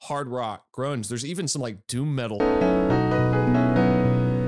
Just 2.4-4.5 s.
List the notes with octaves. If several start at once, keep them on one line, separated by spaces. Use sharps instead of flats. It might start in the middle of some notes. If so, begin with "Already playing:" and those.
Already playing: A3 B3 C#4 D#4 A4
F#3 C#4 E4
B2 D#4 F#4
B4 D#5
B2
G#4 B4
B3
C#4 E4
F#3 B3 D#4
B2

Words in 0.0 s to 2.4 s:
hard rock, grunge. There's even some like doom metal